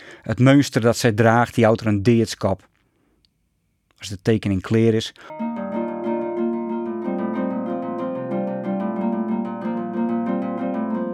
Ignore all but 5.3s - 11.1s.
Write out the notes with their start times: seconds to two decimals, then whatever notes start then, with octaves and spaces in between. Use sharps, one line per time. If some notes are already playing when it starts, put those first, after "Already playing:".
Already playing: D#3
5.39 A#3 D#4
5.56 G2
5.72 D#3 A#3 D4 F4
5.88 G2
6.04 D#3 A#3 D4 F4
6.21 D#3
6.37 A#3 F4
6.53 D#3
6.69 A#3 F4
6.85 A2
7.02 G3 C4 D#4
7.18 A2
7.33 G3 C4 D#4
7.50 A#2
7.66 F3 C4 F4
7.82 A#2
7.98 F3 C4 F4
8.15 C3
8.31 G3 D4 F4
8.47 C3
8.64 G3 D4 F4
8.80 A2
8.96 G3
9.01 A#3
9.12 A2
9.28 G3 A#3
9.45 A#2
9.61 F3 A#3
9.77 A#2
9.93 F3 A#3
10.09 A#2
10.26 G3 C4 F4
10.42 A#2
10.57 G3 C4 F4
10.74 A2
10.90 F3 A#3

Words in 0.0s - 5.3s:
Het meester dat zij draagt, die houdt er een deetskap. Als de tekening kleer is,